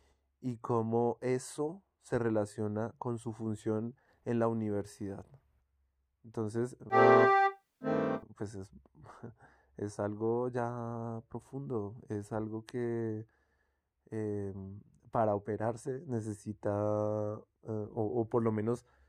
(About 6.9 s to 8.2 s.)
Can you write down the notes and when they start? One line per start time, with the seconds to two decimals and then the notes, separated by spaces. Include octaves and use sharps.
6.91 A#2 A3 C4 G4
7.83 G2 D#3 A3 C4